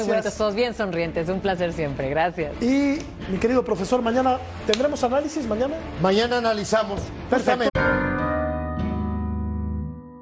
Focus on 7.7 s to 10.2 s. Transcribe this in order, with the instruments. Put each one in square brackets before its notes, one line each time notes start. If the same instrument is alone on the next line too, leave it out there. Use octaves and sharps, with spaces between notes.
[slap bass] F#1 F2 C3 [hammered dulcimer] B3 D4 [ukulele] A#4 C5
[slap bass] D#2 [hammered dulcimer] D#5
[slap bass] D#2 G#2 F#3